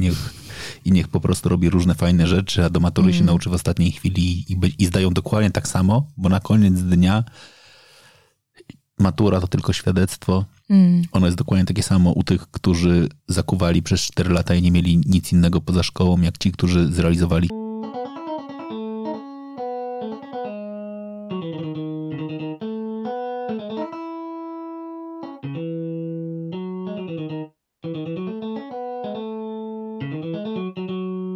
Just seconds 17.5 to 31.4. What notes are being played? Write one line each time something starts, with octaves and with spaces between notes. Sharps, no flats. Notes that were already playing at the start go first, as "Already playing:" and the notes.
Already playing: A3
C#4
B3
C#4
E4
D#4
C#4
C#4
E4
A3
D#4
C#4
B3
A3
C#4
C#4
B3
G#3
F#3
E3
D#3
E3
D#3
D#3
C#3
D#3
D#3
D#3
A3
B3
A3
G#3
A3
D#4
E4
E4
C#4
C#3
E3
F#3
G#3
F#3
E3
D#3
D#3
E3
D#3
E3
F#3
A3
A3
C#4
B3
G#3
A3
C#3
D#3
E3
G#3
A3
F#3
F#3
F#3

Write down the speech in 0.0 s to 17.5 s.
niech, i niech po prostu robi różne fajne rzeczy, a do matury Mm. się nauczy w ostatniej chwili i, by- i zdają dokładnie tak samo, bo na koniec dnia matura to tylko świadectwo. Mm. Ono jest dokładnie takie samo u tych, którzy zakuwali przez 4 lata i nie mieli nic innego poza szkołą, jak ci, którzy zrealizowali